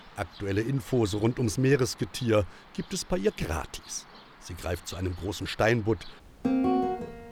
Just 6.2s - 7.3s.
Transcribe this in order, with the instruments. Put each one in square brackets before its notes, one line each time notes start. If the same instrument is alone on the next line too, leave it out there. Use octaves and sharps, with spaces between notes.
[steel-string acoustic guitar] A#3 [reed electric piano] C4
[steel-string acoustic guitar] F#4
A#3
A#3